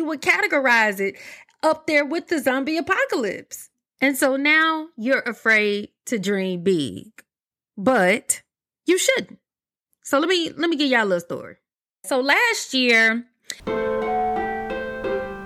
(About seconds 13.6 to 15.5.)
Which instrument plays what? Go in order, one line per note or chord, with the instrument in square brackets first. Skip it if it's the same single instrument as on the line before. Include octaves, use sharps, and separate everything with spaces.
[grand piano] A3 A4 [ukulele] C5
[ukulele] F#5
G4
C5
[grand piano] G3 G4 [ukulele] C5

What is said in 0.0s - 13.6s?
would categorize it up there with the zombie apocalypse. And so now you're afraid to dream big, but you shouldn't. So let me let me give y'all a little story. So last year,